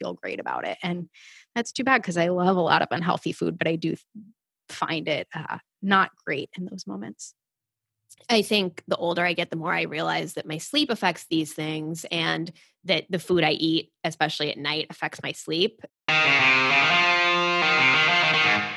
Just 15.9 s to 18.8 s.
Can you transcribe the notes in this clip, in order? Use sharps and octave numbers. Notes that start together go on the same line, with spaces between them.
D#3
C#3
C3
C#3
D#3
F3
D#3
C3
D#3
F3
D#3
D#3
G#2